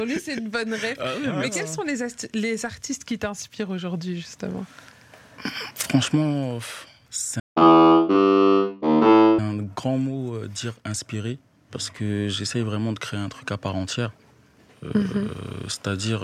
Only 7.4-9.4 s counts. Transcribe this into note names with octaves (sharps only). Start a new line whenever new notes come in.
E2
G2
D#2
A2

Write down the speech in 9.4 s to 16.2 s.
un grand mot euh, dire inspiré parce que j'essaye vraiment de créer un truc à part entière. Euh. C'est-à-dire,